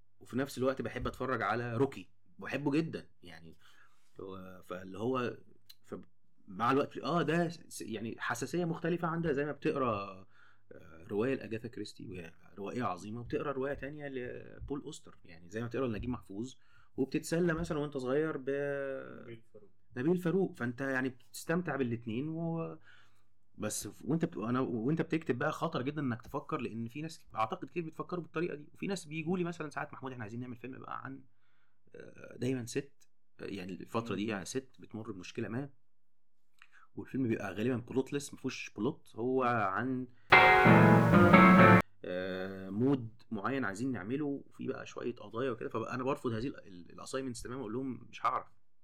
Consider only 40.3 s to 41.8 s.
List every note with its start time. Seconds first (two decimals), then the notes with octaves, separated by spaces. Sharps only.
40.32 F#4 G#4 A#4 C5
40.65 A#2 E3 F#3 G#3 A3
41.13 G2 F3
41.33 F#3 A3 C4 E4 C5 C#5
41.57 A2 F3 F#3 A3 C4 D4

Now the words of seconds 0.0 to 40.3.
وفي نفس الوقت بحب أتفرج على روكي بحبه جدا. يعني فاللي هو مع الوقت آه ده يعني حساسية مختلفة عندها. زي ما بتقرأ آه، رواية لأجاثا كريستي وهي روائيه عظيمة. وبتقرأ رواية تانية لبول أوستر. يعني زي ما بتقرأ لنجيب محفوظ وبتتسلى مثلا وأنت صغير بنبيل فاروق فانت يعني بتستمتع بالاثنين و بس وانت بت... أنا وانت بتكتب بقى خطر جدا إنك تفكر لأن في ناس أعتقد كتير بتفكروا بالطريقة دي. وفي ناس بيجوا لي مثلا ساعات محمود إحنا عايزين نعمل فيلم بقى عن آه، دايما ست يعني الفترة دي يعني ست بتمر بمشكلة ما. والفيلم بيبقى غالبا plotless ما فيهوش plot هو عن